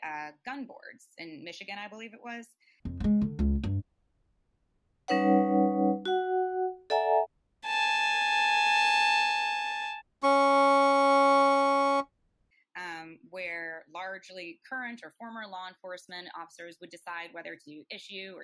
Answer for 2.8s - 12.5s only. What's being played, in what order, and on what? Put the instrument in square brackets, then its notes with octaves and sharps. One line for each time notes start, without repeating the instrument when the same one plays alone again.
[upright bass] F2
G#3 B3
D3
C#2
G2
[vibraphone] G3 C#4 D#4 B4 C#5 F#5
F#4 F#5
A4 D5 E5 F#5 G#5 A#5
[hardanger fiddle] G#5 A5
[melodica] C#4 C#6